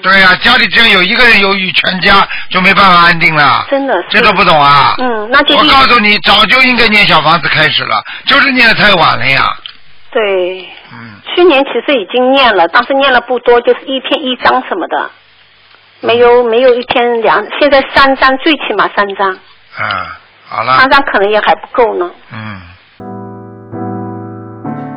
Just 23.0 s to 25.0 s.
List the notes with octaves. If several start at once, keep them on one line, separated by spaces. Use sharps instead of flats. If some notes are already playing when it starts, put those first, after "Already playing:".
Already playing: A2 G3 B3 E4
A2 G3 B3 E4
D3 A3 C4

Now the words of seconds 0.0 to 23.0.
对呀、家里只要有一个人忧郁，全家就没办法安定了。真的是。这都不懂啊？嗯，那就我告诉你，早就应该念小房子开始了，就是念的太晚了呀。对。嗯。去年其实已经念了，但是念了不多，就是一篇一张什么的，没有没有一篇两，现在三张，最起码三张，嗯，好了三。张可能也还不够呢。嗯，